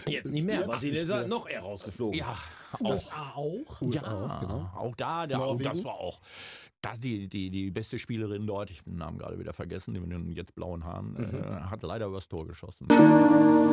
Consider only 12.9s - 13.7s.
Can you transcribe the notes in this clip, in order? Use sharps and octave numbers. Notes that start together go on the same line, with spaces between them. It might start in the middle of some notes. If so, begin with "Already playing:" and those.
Already playing: A#3 D4
D#3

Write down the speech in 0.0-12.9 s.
Jetzt nicht mehr. Jetzt Brasilien ist ja mehr. noch eher rausgeflogen. Ja, Das A auch. ja, auch, genau. auch da, der, auch, Norwegen. das war auch das die, die, die beste Spielerin dort, ich habe den Namen gerade wieder vergessen, die mit den jetzt blauen Haaren, äh, hat leider übers Tor geschossen.